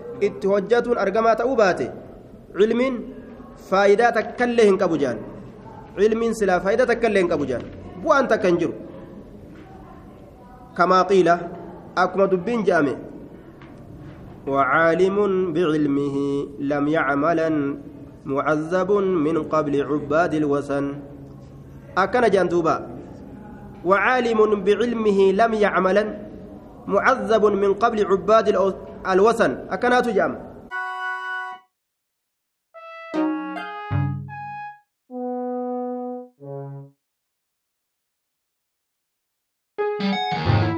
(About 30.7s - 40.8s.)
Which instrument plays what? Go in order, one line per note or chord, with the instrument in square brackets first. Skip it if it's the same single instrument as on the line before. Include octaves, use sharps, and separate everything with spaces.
[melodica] F#4 F#5 B5
[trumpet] E5
[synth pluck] F#3 D#4 [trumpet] C#4
[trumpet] G#4 [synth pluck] F5 G6
[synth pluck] G2 C#3
[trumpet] G#5
[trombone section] B3
C#3
[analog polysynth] G#4
[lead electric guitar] G3
F#5
D#2 E3
[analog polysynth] F2 G#2 C3
E4